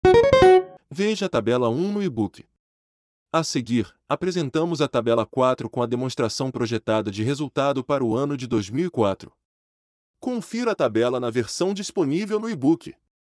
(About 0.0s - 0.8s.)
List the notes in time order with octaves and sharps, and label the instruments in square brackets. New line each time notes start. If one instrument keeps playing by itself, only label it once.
[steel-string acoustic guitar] F#4
A#4
C#5
C5
F#4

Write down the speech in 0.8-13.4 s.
Veja a tabela 1 no e-book. A seguir, apresentamos a tabela 4 com a demonstração projetada de resultado para o ano de 2004. Confira a tabela na versão disponível no e-book.